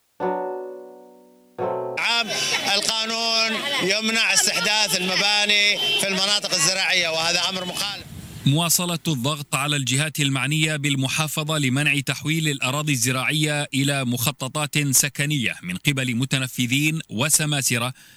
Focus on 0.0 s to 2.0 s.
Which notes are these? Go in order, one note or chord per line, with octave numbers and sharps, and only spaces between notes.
F#3 B3 D4
B2 F#3 A3 C4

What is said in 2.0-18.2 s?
عام. القانون يمنع استحداث المباني في المناطق الزراعية وهذا أمر مخالف. مواصلة الضغط على الجهات المعنية بالمحافظة لمنع تحويل الأراضي الزراعية إلى مخططات سكنية من قبل متنفذين وسماسرة